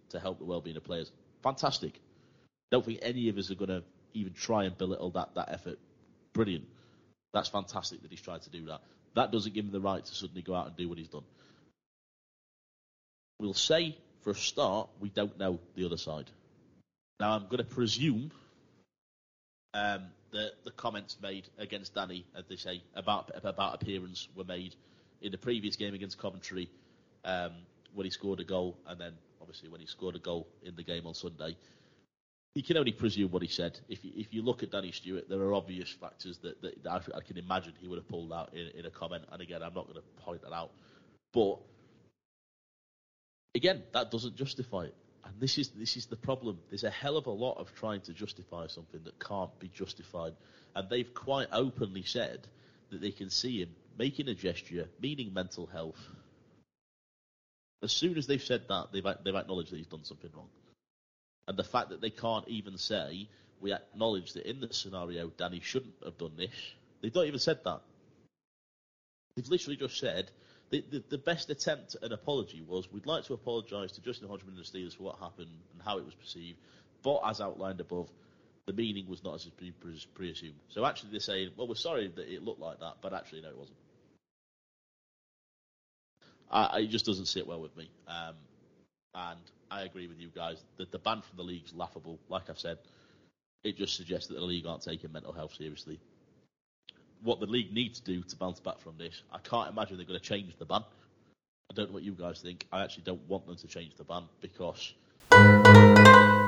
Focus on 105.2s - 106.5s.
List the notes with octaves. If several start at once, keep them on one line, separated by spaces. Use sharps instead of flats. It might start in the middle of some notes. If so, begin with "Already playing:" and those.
G#2 B4
G#2 B4
A#4
B4
C5
B4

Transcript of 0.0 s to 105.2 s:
to help the well-being of players. Fantastic. Don't think any of us are going to even try and belittle that that effort. Brilliant. That's fantastic that he's tried to do that. That doesn't give him the right to suddenly go out and do what he's done. We'll say, for a start, we don't know the other side. Now, I'm going to presume um, that the comments made against Danny, as they say, about about appearance were made in the previous game against Coventry um, when he scored a goal, and then obviously when he scored a goal in the game on Sunday you can only presume what he said. If you, if you look at Danny Stewart, there are obvious factors that, that, that I, I, can imagine he would have pulled out in, in a comment. And again, I'm not going to point that out. But again, that doesn't justify it. And this is this is the problem. There's a hell of a lot of trying to justify something that can't be justified. And they've quite openly said that they can see him making a gesture, meaning mental health. As soon as they've said that, they've they've acknowledged that he's done something wrong. And the fact that they can't even say, we acknowledge that in this scenario, Danny shouldn't have done this. They've not even said that. They've literally just said, the, the, the best attempt at an apology was, we'd like to apologise to Justin Hodgman and the Steelers for what happened and how it was perceived, but as outlined above, the meaning was not as pre-assumed. So actually they're saying, well, we're sorry that it looked like that, but actually, no, it wasn't. I, it just doesn't sit well with me. Um, and I agree with you guys. that the ban from the league's laughable. Like I've said, it just suggests that the league aren't taking mental health seriously. What the league needs to do to bounce back from this, I can't imagine they're going to change the ban. I don't know what you guys think. I actually don't want them to change the ban because,